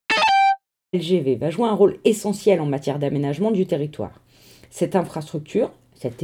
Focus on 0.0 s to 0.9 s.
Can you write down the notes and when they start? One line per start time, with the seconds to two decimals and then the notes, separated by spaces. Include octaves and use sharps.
0.11 A4
0.17 D#5
0.23 A5
0.29 G5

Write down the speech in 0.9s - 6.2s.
LGV va jouer un rôle essentiel en matière d'aménagement du territoire. Cette infrastructure cet